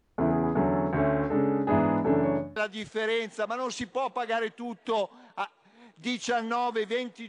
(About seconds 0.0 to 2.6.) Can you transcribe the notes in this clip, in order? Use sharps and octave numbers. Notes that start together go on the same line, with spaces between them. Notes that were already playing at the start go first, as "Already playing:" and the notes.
E2 C#3 E3 B3 E4 A4
G#4
G#4
E2 D3 F#3 C#4 A4
D2 D3 A3 C#4
C#3 G#3 D4 A4
G#2 E3 B3 D4 G#4
F#2 C#3 E3 A3 D4 A4
C#5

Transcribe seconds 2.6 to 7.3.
la differenza, ma non si può pagare tutto a 19-20